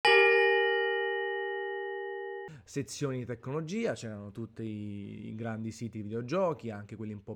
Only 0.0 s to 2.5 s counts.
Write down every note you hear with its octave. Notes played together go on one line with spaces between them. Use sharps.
G4 A#4 G#5 A#6 F#7